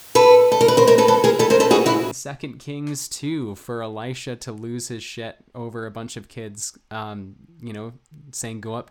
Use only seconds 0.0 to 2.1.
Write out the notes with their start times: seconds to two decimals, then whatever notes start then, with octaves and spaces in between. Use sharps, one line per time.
0.15 A4 B4
0.52 A4
0.61 A#4
0.68 B4
0.77 A#4 C5
0.87 A#4 C5
0.98 A4 B4
1.08 A4 B4
1.24 G#4 A#4
1.39 A4 B4
1.50 A#4 C5
1.60 A4 B4
1.71 F#4 G#4
1.86 E4 F#4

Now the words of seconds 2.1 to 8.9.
Second Kings 2 for Elisha to lose his shit over a bunch of kids, um, you know, saying, go up